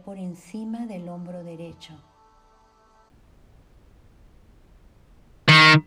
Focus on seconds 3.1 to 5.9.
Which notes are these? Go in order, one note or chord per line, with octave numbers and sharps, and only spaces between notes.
D#3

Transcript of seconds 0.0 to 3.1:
por encima del hombro derecho.